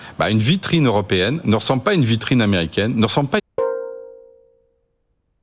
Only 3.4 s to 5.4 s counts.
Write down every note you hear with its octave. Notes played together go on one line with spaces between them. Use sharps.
A#4 C5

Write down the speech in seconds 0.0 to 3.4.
Bah, une vitrine européenne ne ressemble pas à une vitrine américaine, ne ressemble pas à